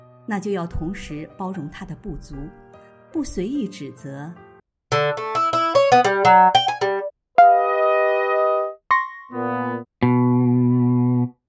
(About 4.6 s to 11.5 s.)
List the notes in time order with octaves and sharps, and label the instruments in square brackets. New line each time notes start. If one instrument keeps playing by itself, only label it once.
[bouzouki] D3
A3
E4
E4
C#5
B3
G3
F#3
G5
G#5
G3
[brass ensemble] G4 B4 D#5 [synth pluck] F5
[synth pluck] C6 C#6 A#6
[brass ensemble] A#2 B3
[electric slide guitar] B2